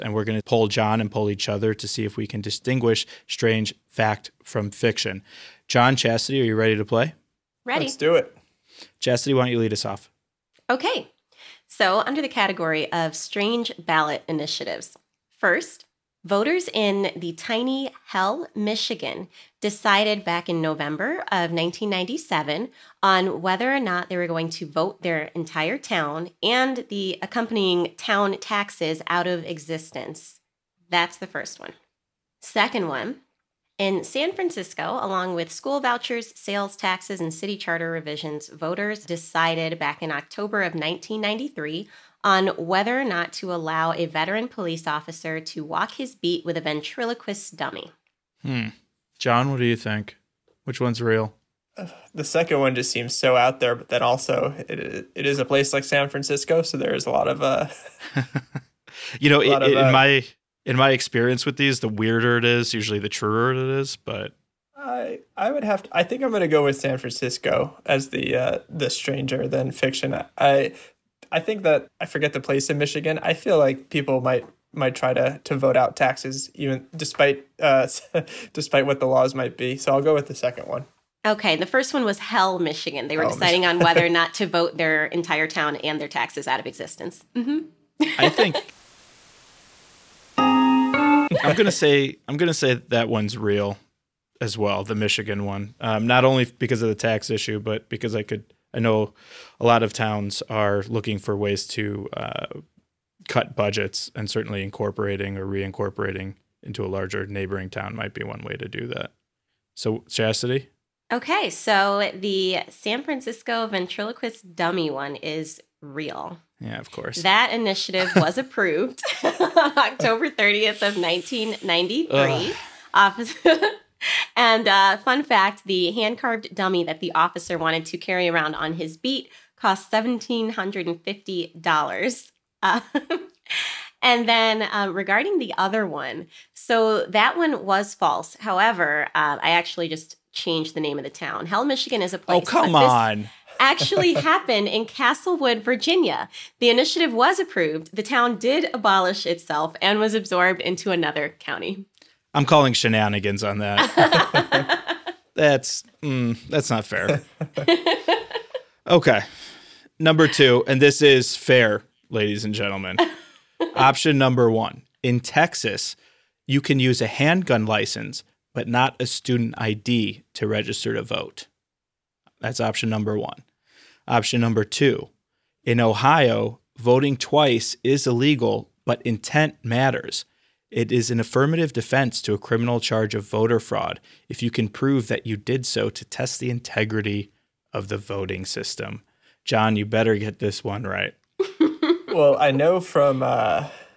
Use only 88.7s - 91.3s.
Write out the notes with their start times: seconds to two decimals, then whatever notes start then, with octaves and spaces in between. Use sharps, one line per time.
90.38 C4 G#4 A#5
90.94 D4 C#5 A5 F6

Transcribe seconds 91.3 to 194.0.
I'm gonna say I'm gonna say that one's real as well, the Michigan one. Um, not only because of the tax issue, but because I could I know a lot of towns are looking for ways to uh, cut budgets, and certainly incorporating or reincorporating into a larger neighboring town might be one way to do that. So, Chastity. Okay, so the San Francisco ventriloquist dummy one is real. Yeah, of course. That initiative was approved October 30th of 1993. Office and uh, fun fact, the hand-carved dummy that the officer wanted to carry around on his beat cost $1,750. Uh, and then um, regarding the other one, so that one was false. However, uh, I actually just changed the name of the town. Hell, Michigan is a oh, place. Oh, come on actually happened in Castlewood, Virginia. The initiative was approved. The town did abolish itself and was absorbed into another county. I'm calling shenanigans on that. that's mm, that's not fair. Okay. Number 2, and this is fair, ladies and gentlemen. Option number 1. In Texas, you can use a handgun license but not a student ID to register to vote. That's option number 1. Option number two in Ohio, voting twice is illegal, but intent matters. It is an affirmative defense to a criminal charge of voter fraud if you can prove that you did so to test the integrity of the voting system. John, you better get this one right. Well, I know from uh,